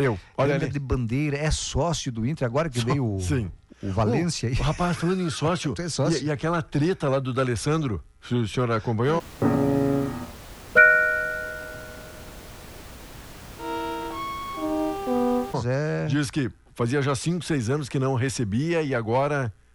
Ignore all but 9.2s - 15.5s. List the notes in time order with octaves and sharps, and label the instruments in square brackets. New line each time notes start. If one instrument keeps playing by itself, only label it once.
[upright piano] A#1 E2 [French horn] C#3
[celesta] B4 D#5 F6 F#6 A#6 D7
[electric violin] E4 A#4
C#6
[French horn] D#4 [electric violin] G4
[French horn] B3